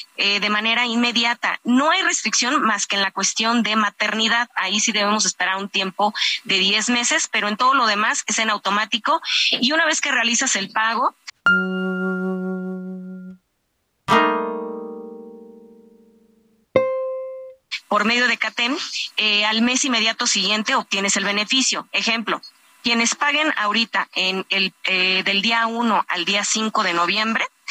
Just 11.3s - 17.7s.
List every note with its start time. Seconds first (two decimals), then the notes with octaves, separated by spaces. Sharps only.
11.46 F#3 F6
14.08 G3 A3 A#3 D#4
16.76 C5